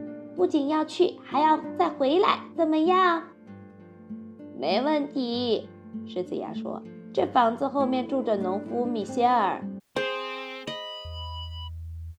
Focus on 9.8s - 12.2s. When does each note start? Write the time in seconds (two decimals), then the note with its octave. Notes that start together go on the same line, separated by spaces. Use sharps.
9.96 C4 G#4 C5
10.67 D#5 B5
11.05 E2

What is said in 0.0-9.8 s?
不仅要去，还要再回来，怎么样？没问题，狮子牙说。这房子后面住着农夫米歇尔，